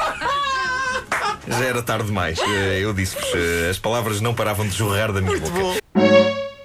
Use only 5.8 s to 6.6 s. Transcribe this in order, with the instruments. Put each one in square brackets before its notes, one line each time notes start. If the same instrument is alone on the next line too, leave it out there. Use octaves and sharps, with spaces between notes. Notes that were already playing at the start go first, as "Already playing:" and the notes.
[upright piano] G#2 F#3 A3 [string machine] C#5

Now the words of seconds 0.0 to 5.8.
Já era tarde demais. Eh, Eu disse-vos, eh, as palavras não paravam de jorrar da minha boca.